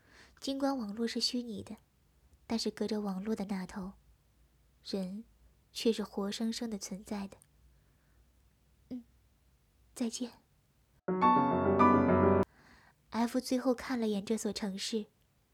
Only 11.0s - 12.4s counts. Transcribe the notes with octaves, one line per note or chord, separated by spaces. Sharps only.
F#3
B3 A5 C#6
C#3
F#2
G3
B3 B5 D6
C#3
F#2
G3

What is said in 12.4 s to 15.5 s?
F 最后看了眼这所城市，